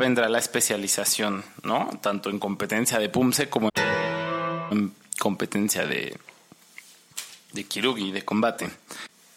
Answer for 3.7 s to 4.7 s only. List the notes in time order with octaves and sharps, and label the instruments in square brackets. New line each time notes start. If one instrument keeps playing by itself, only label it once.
[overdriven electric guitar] E3 [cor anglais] A#4 [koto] B4 A5 [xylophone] C#5 A#6
[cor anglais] C5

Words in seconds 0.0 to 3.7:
vendrá la especialización, ¿no? Tanto en competencia de PUMSE como